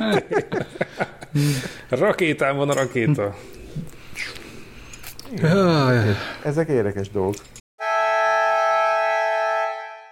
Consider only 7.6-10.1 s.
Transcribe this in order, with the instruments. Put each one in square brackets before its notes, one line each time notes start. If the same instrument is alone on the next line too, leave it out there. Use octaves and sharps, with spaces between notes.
[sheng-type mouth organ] A4 E5 G5 G#5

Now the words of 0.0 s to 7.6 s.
Rakétán van a rakéta. Ezek érdekes dolgok.